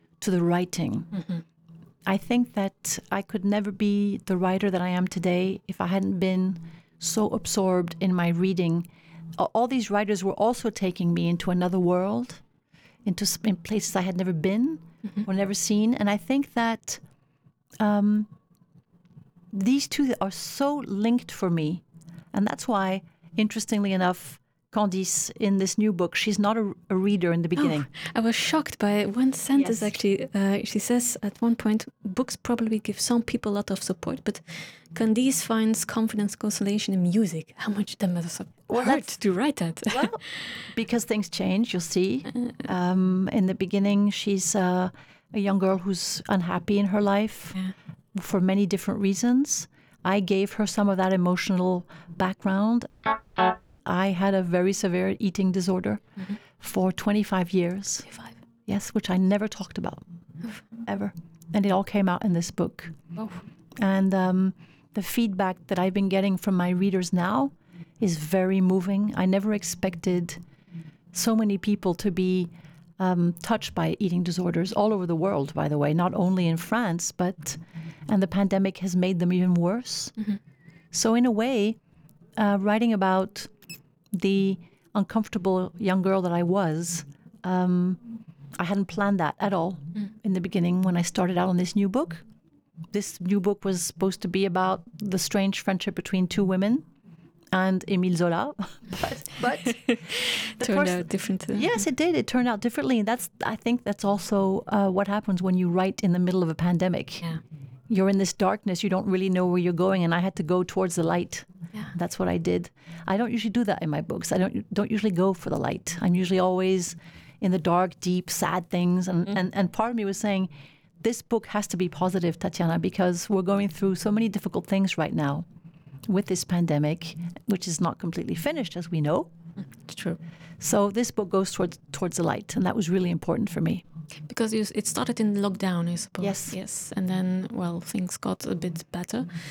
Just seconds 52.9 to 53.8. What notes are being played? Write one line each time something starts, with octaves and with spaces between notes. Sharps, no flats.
A3 C#4
F#3 A3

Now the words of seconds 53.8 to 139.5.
I had a very severe eating disorder mm-hmm. for 25 years. 25. Yes, which I never talked about, ever. And it all came out in this book. Oh. And um, the feedback that I've been getting from my readers now is very moving. I never expected so many people to be um, touched by eating disorders all over the world, by the way, not only in France, but, and the pandemic has made them even worse. Mm-hmm. So, in a way, uh, writing about the uncomfortable young girl that I was, um, I hadn't planned that at all mm. in the beginning when I started out on this new book. This new book was supposed to be about the strange friendship between two women and Emile Zola, but, but turned out differently. Yes, it did. It turned out differently, and that's I think that's also uh, what happens when you write in the middle of a pandemic. Yeah you're in this darkness you don't really know where you're going and i had to go towards the light. Yeah. that's what i did. I don't usually do that in my books. I don't don't usually go for the light. I'm usually always in the dark deep sad things and mm. and, and part of me was saying this book has to be positive tatiana because we're going through so many difficult things right now with this pandemic which is not completely finished as we know. It's true. So this book goes towards towards the light and that was really important for me because you, it started in lockdown, I suppose. Yes. Yes. And then, well, things got a bit better.